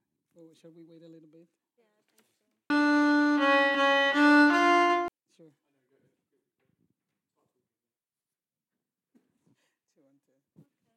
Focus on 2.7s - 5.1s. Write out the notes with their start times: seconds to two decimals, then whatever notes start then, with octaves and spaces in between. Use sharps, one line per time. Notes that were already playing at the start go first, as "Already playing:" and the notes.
Already playing: D4
3.39 C#4
3.76 C#4
4.14 D4
4.52 F4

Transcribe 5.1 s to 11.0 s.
Sure. Do you want to-